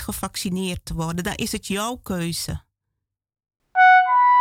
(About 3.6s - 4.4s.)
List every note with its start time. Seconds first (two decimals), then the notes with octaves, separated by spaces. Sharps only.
3.77 F#5
4.08 B5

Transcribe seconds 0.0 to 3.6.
gevaccineerd te worden, dan is het jouw keuze.